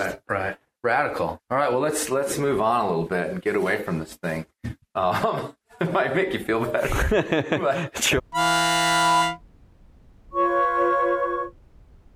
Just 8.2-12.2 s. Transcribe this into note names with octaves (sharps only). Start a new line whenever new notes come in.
E3 F5 B5
F4 B4 C#5 C#6